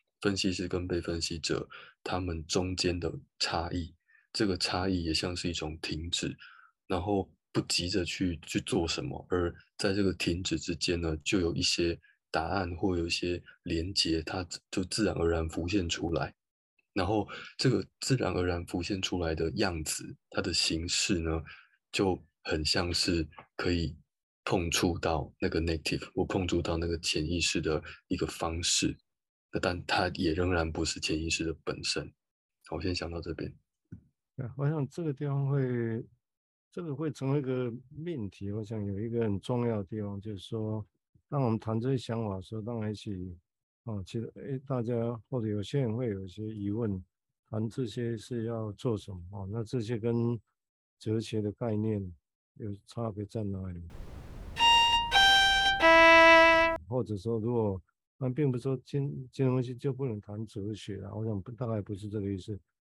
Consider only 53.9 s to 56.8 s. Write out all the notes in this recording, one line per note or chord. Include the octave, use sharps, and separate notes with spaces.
A#5
G5
E4